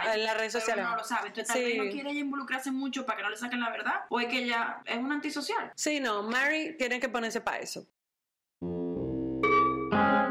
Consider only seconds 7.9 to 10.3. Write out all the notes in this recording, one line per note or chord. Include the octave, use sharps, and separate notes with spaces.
F2
C2
G#4
G#3 C4 C#4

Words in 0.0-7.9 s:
ahí. En las redes sociales. no lo sabe. Entonces, tal Sí. vez no quiere ella involucrarse mucho para que no le saquen la verdad, o es que ella es una antisocial. Sí, no, Mary tiene que ponerse para eso.